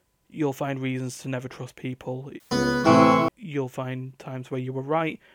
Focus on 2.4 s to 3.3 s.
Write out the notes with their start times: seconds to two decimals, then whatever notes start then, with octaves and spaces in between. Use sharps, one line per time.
2.51 C#2 B3
2.85 A2 C3 E3 E4 C6 C#6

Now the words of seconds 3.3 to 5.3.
You'll find times where you were right,